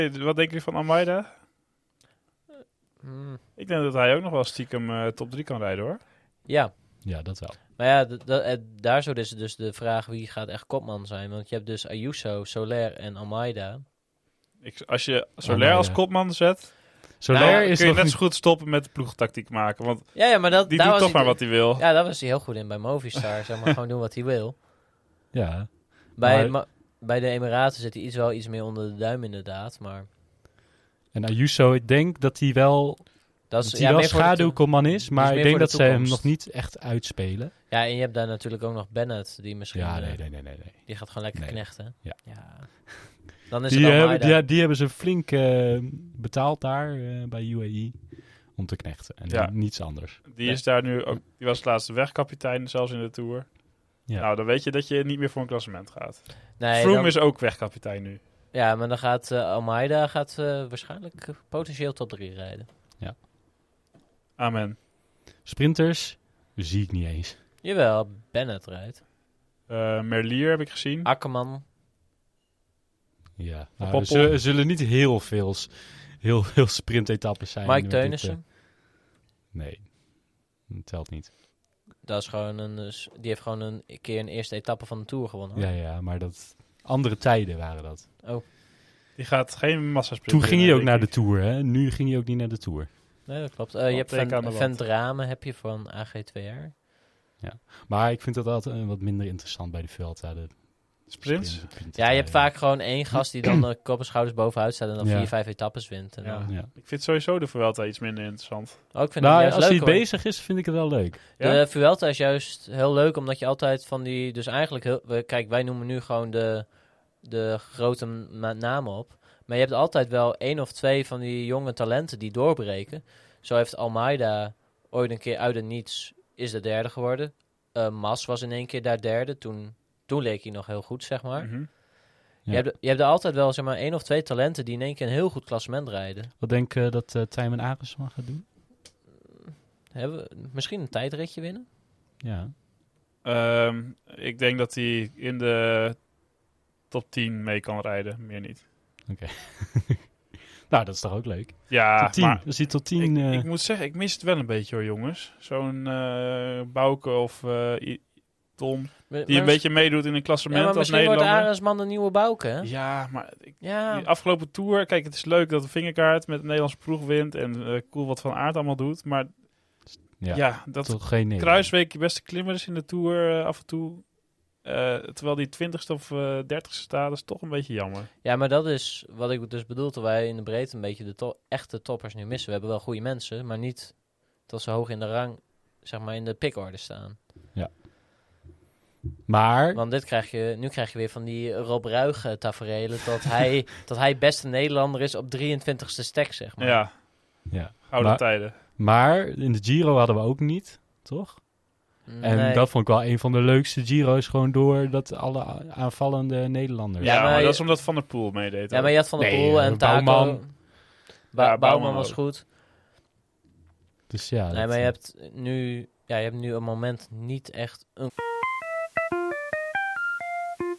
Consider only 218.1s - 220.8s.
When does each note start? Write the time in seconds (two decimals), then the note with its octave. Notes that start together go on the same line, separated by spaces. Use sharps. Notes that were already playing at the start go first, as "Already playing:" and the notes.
218.19 A#4
218.43 C6
218.62 E5
218.97 E5
219.12 F4
219.31 D5
219.53 D#5
219.75 G5
219.96 F6
220.21 F5
220.60 F4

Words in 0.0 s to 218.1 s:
eh, wat denk je van Almeida? Hmm, Ik denk dat hij ook nog wel stiekem eh, top 3 kan rijden, hoor. Ja, Ja, dat wel. maar ja, eh, daar zo is het dus de vraag wie gaat echt kopman zijn. Want je hebt dus Ayuso, Soler en Almeida. Ik, als je Soler Almeida. als kopman zet, Soler Nou, is kun je net niet- zo goed stoppen met ploegtactiek maken. Want Ja, ja, maar dat, die doet was toch hij- maar wat hij wil. Ja, daar was hij heel goed in bij Movistar. zeg maar gewoon doen wat hij wil. Ja, Bij, Maar- bij de Emiraten zit hij iets wel iets meer onder de duim inderdaad. Maar en Ayuso, ik denk dat hij wel, dat dat is hij ja, wel is, maar meer ik denk de dat ze hem nog niet echt uitspelen. Ja, en je hebt daar natuurlijk ook nog Bennett. Die misschien... Ja, eh, nee, nee, nee, nee. nee. Die gaat gewoon lekker Nee. knechten. Ja. Dan is Die, het hebben, die, die hebben ze flink eh, betaald daar eh, bij UAE om te knechten. En Ja. niets anders. Die is daar nu ook. Die was laatst wegkapitein, zelfs in de tour. Ja. Nou, dan weet je dat je niet meer voor een klassement gaat. nee, Froome dan- is ook wegkapitein nu. Ja, maar dan gaat eh, Almeida gaat, eh, waarschijnlijk potentieel top 3 rijden. Amen. Sprinters zie ik niet eens. Jawel, Bennett rijdt. Eh, Merlier heb ik gezien. Akkerman. Ja, nou, er zullen, zullen niet heel veel, heel veel sprintetappes zijn. Mike Teunissen. nee, dat telt niet. Dat is gewoon een, eh, die heeft gewoon een keer een eerste etappe van de Tour gewonnen. Ja, ja, maar dat andere tijden waren dat. Die gaat geen massasprint Toen ging hij ook naar de. Tour, hè? Nu ging hij ook niet naar de Tour. Nee, dat klopt. Eh, je hebt Van, heb je van AG2R. Maar ik vind dat altijd eh, wat minder interessant bij de Vuelta. De Sprints? sprint- sprint- Ja, je hebt vaak gewoon één gast die dan de kop en schouders bovenuit staat en dan Ja. vier, vijf etappes wint. En Ja. dan- Ja. Ik vind sowieso de Vuelta iets minder interessant. Oh, ik vind Nou, juist als hij hoor. bezig is, vind ik het wel leuk. Ja? De Vuelta is juist heel leuk, omdat je altijd van die... Dus eigenlijk, heel, we, kijk, wij noemen nu gewoon de, de grote namen op. Maar je hebt altijd wel één of twee van die jonge talenten die doorbreken. Zo heeft Almeida ooit een keer uit het niets is de derde geworden. Eh, Mas was in één keer daar derde. Toen, toen leek hij nog heel goed, zeg maar. Mhm. Je, Ja. hebt, je hebt er altijd wel zeg maar één of twee talenten die in één keer een heel goed klassement rijden. Wat denk je dat uh, Tijmen Arendsman gaat doen? Hebben we misschien een tijdritje winnen? Ja. Ehm, ik denk dat hij in de top 10 mee kan rijden, meer niet. Nou, dat is toch ook leuk? Ja, tot 10. maar Dus die tot ik, 10. eh, ik moet zeggen, ik mis het wel een beetje hoor, jongens. Zo'n eh Bouke of eh, Tom, die een beetje meedoet in een klassement ja, maar als misschien wordt. Arendsman de nieuwe Bouke? Ja, maar ik, Ja, die afgelopen tour, kijk, het is leuk dat de vingerkaart met de Nederlandse ploeg wint en eh, cool wat Van Aert allemaal doet. Maar ja, ja, dat toch geen. Kruisweek je beste klimmer is in de tour eh, af en toe. Eh, terwijl die 20ste of eh 30ste staat, is toch een beetje jammer. Ja, maar dat is wat ik dus bedoel, dat wij in de breedte een beetje de to- echte toppers nu missen. We hebben wel goede mensen, maar niet dat ze hoog in de rang, zeg maar, in de pickorde staan. Maar, Want dit krijg je, nu krijg je weer van die Rob Ruig eh, taferelen, dat hij, dat hij beste Nederlander is op 23ste stek, zeg maar. Ja, ja. oude Maar- tijden. maar in de Giro hadden we ook niet, toch? En dat vond ik wel een van de leukste Giro's. Gewoon door dat alle aanvallende Nederlanders. Ja, Ja, maar, dat is omdat Van der Poel meedeed. Ja, maar je had Van der Nee, Poel eh, en Taco. Bouwman. Ba- Ja, Bouwman Bouwman was ook. goed. Dus ja. nee, dat- maar je hebt nu, ja, je hebt nu een moment niet echt een